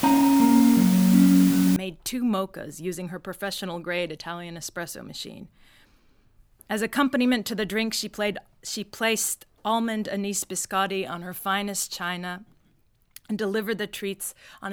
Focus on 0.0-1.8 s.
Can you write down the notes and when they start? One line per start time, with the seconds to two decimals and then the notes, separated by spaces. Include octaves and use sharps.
0.03 C#4 A#5
0.40 A#3
0.77 F#3
1.13 C#4
1.50 F#3